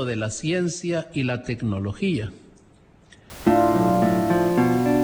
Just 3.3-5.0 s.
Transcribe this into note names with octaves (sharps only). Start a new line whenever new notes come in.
A2 D4 F4
B1
A2
F3
B2
D4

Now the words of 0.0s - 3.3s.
de la ciencia y la tecnología.